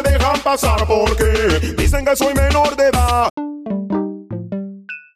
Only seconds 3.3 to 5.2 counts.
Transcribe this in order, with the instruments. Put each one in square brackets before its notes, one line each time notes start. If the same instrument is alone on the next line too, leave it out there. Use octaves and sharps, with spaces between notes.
[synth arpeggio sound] D4
G3 A3
G3 D#4 G4
A2 F3
G3
F#6 D#7 E7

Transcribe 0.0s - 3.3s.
dejan pasar porque dicen que soy menor de edad.